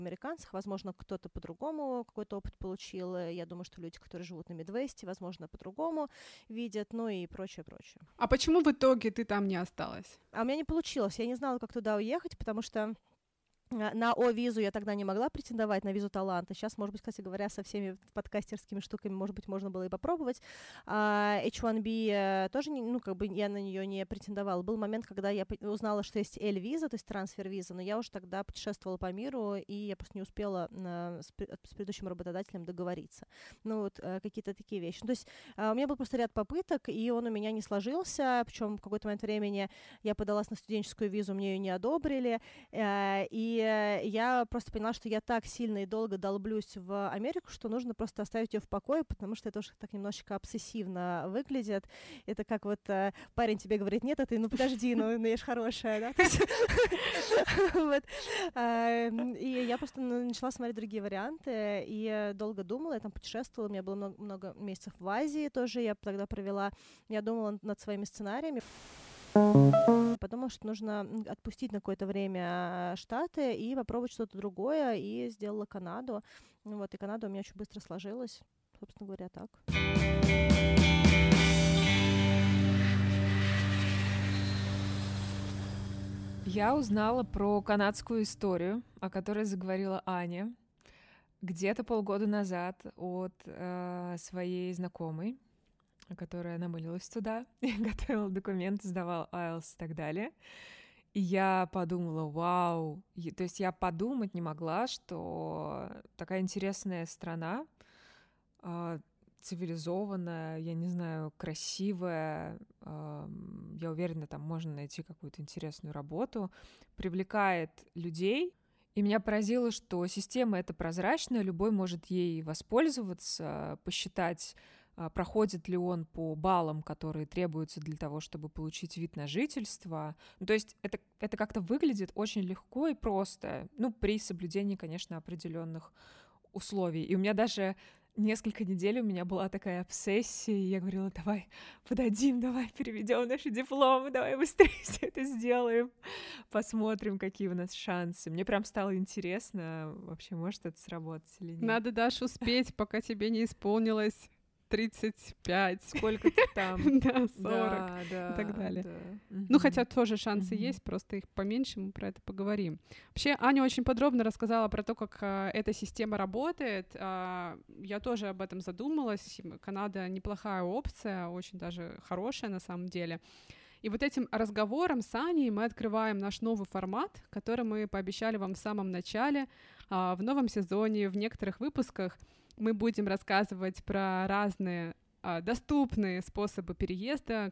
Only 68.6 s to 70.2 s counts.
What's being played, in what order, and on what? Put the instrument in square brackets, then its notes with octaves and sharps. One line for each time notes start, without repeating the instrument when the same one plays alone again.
[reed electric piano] G#3
C#3
E5
A#3